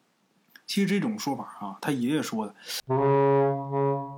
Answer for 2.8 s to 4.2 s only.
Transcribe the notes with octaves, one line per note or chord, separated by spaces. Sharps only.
C3
C#3
C#3